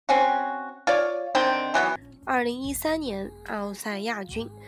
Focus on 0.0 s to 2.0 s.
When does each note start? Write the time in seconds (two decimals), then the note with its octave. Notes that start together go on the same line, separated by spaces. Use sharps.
0.09 C4 C#4 F#4
0.87 F4 C#5 D5
1.35 D3 D#3 C4 G5
1.74 E3 F#3 A#3 B3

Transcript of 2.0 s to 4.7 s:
二零一三年奥赛亚军，